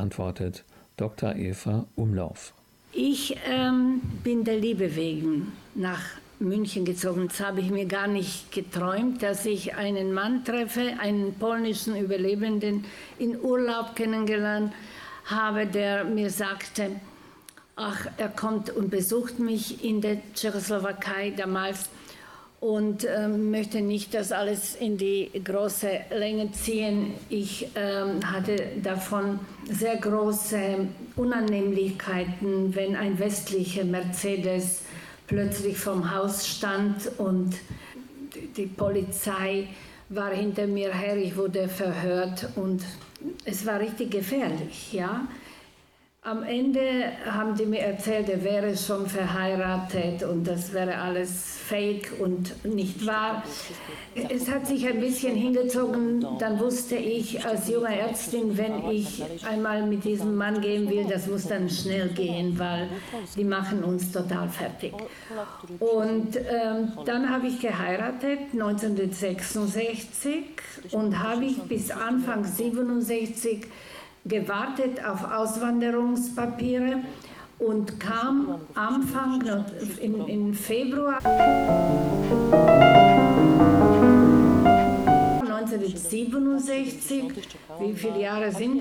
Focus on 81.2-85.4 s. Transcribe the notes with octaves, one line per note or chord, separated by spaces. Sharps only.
A3 F#5
F5
C#4
F3 E5
D3
G3
A#3
E3 D#5
E5
C#3
F5
G3 F5
C4
D#3
G2
G#3
B3
D#3
F#2
G3 F5
C4
D3 F#5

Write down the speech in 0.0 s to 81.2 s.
antwortet Dr. Eva Umlauf. Ich ähm, bin der Liebe wegen nach München gezogen. Das habe ich mir gar nicht geträumt, dass ich einen Mann treffe, einen polnischen Überlebenden in Urlaub kennengelernt habe, der mir sagte, ach, er kommt und besucht mich in der Tschechoslowakei damals und ähm, möchte nicht das alles in die große Länge ziehen. Ich ähm, hatte davon sehr große Unannehmlichkeiten, wenn ein westlicher Mercedes plötzlich vom Haus stand und die Polizei war hinter mir her, ich wurde verhört und es war richtig gefährlich, ja. Am Ende haben die mir erzählt, er wäre schon verheiratet und das wäre alles fake und nicht wahr. Es hat sich ein bisschen hingezogen. Dann wusste ich als junge Ärztin, wenn ich einmal mit diesem Mann gehen will, das muss dann schnell gehen, weil die machen uns total fertig. Und ähm, dann habe ich geheiratet 1966 und habe ich bis Anfang 67 gewartet auf Auswanderungspapiere und kam Anfang in, in, Februar